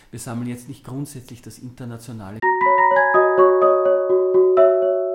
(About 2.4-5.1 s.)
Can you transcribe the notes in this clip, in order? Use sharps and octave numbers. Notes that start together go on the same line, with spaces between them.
F#4 A#5 A#6
B5 B6
C#5
A#5 A#6
C#5
G#5 G#6
F#4 D#5 D#6
F#4 C#5 C#6
C#5 D#5 D#6
C#5
F#4
F#4
C#5 E5 E6
C#5